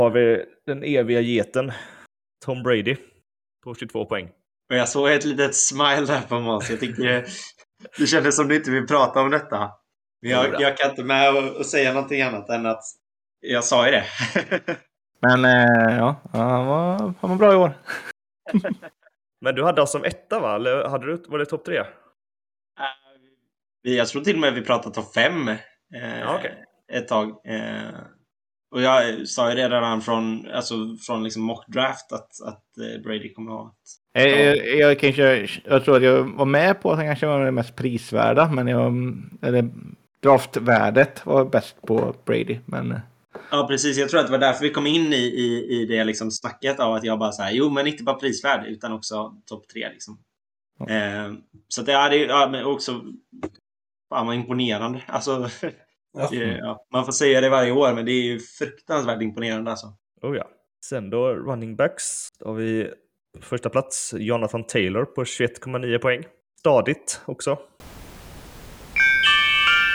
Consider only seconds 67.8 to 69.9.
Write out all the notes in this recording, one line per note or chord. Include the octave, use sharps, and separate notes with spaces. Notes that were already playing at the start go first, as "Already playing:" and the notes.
G6 C#7 D7
D6 A6 E7 F#7 G7
D6 F6 D7 F7 F#7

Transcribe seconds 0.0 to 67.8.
har vi den eviga geten Tom Brady på 22 poäng. Och jag såg ett litet smile där på Måns. Jag tycker det, kändes som du inte vill prata om detta. Men jag, jag kan inte med och, och säga någonting annat än att jag sa ju det. Men eh, ja, han var, han var bra i år. Men du hade oss som etta va? Eller hade du, var det topp tre? Vi- jag tror till och med vi pratade topp fem eh, Ja, okej. ett tag. Eh, och jag sa ju redan från, alltså, från liksom mock draft att, att eh, Brady kommer ha ett... Jag, jag, jag, kanske, jag tror att jag var med på att han kanske var den mest prisvärda, men jag, eller draftvärdet var bäst på Brady. Men eh, Ja, precis. Jag tror att det var därför vi kom in i, i, i det liksom snacket av att jag bara så här, jo, men inte bara prisvärd utan också topp tre. Liksom. Ja. Eh, så att det är ja, också... Fan vad imponerande. Alltså, Ja. ja, man får säga det varje år, men det är ju fruktansvärt imponerande alltså. Oh ja. Sen då running backs. Då har vi första plats Jonathan Taylor på 21,9 poäng. Stadigt också.